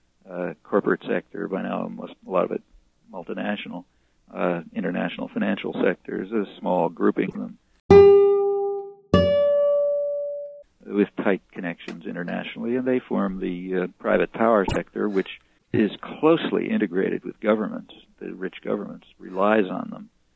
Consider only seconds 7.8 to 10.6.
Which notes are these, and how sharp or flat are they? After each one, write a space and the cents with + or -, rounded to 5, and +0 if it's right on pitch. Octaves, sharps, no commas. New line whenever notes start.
G4 +35
D5 -30